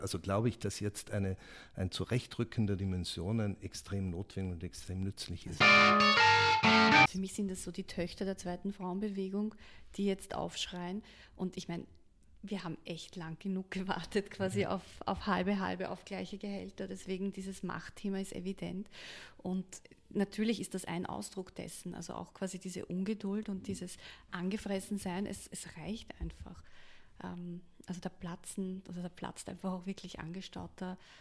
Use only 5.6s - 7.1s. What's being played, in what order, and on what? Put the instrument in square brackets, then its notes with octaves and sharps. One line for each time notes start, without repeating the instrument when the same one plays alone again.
[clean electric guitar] G#3 D5 [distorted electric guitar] F4 F#4
[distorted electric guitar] C#5
[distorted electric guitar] G#4 A5 [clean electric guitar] A#4
[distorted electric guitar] F#3 C#4 [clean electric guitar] A3
[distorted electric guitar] C3 A3 [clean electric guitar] D4 D#4 G5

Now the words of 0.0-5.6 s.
Also glaube ich, dass jetzt eine, ein Zurechtrücken der Dimensionen extrem notwendig und extrem nützlich also ist.